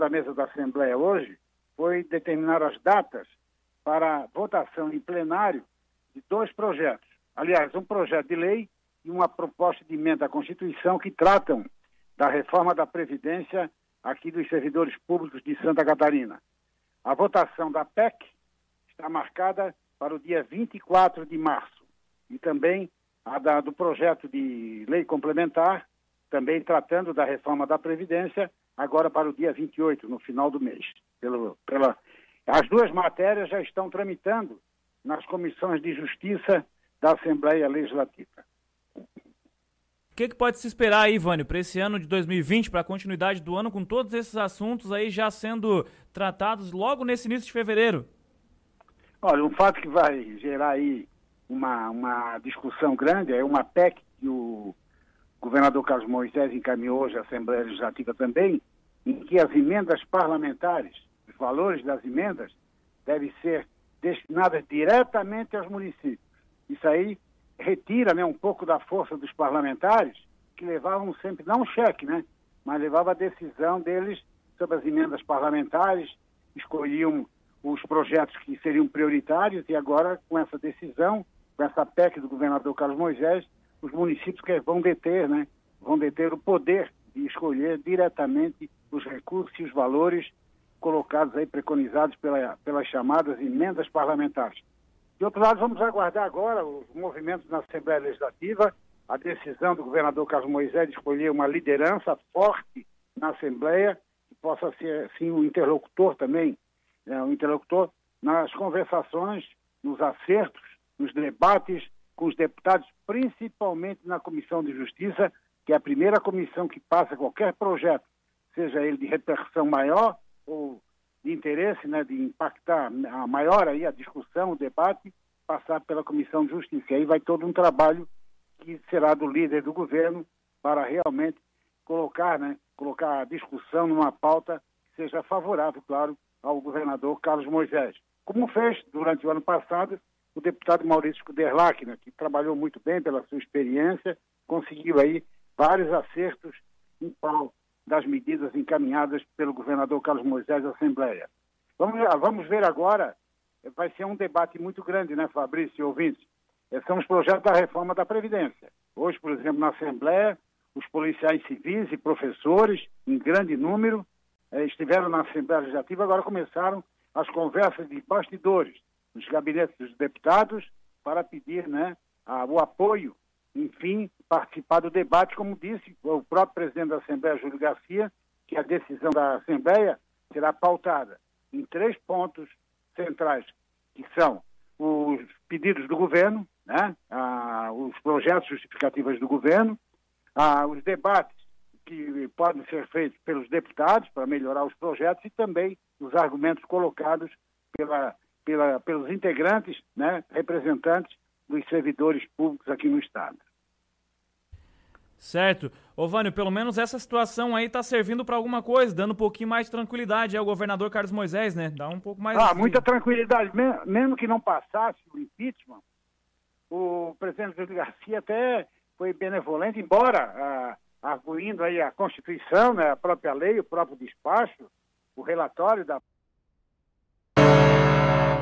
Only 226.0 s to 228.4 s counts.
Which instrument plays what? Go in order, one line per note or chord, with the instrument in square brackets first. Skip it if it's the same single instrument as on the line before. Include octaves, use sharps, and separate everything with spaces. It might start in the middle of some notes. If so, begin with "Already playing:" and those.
[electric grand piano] C2 D3 C#5 D#5